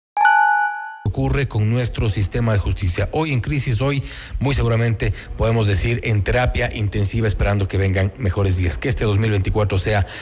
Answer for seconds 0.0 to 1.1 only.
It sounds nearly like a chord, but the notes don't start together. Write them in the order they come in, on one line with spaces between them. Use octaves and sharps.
G#5 A5 F#6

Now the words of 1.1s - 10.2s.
ocurre con nuestro sistema de justicia. Hoy en crisis, hoy muy seguramente podemos decir en terapia intensiva esperando que vengan mejores días. Que este 2024 sea